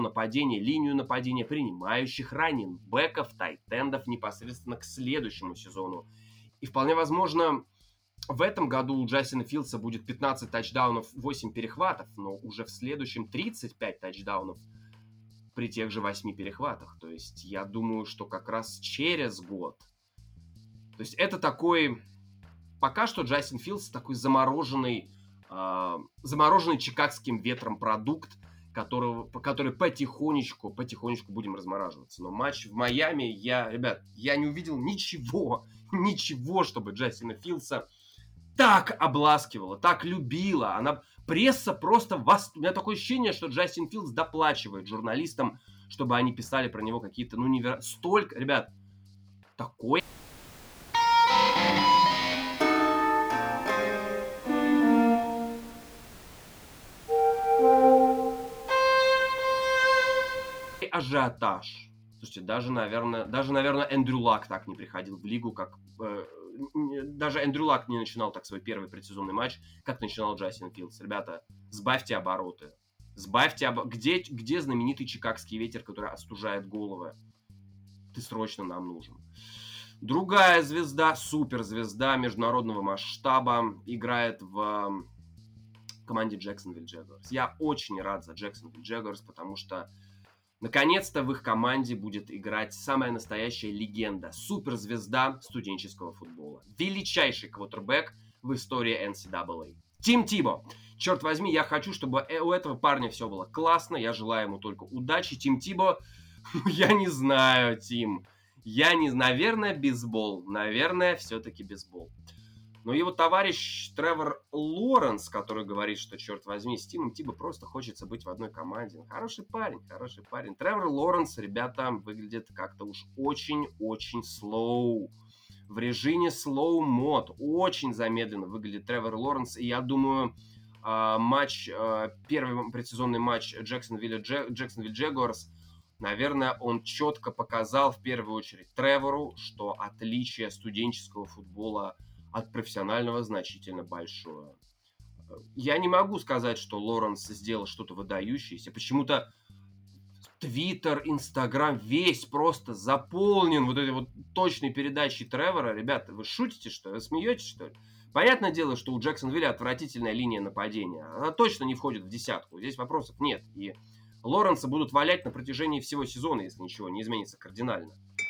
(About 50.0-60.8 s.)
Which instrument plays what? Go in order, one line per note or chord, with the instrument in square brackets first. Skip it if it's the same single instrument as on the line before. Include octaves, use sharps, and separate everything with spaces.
[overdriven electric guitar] A#4
C4 B4
G2 F3
F3 B5
C4 D#5
[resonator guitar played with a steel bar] A2 D#4 F#4 A4
A#2 C4
G3 G#3 C5
[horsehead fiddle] B3 D4
A#3
[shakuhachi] A#4 [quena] G5
[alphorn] C4
[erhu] C5
C5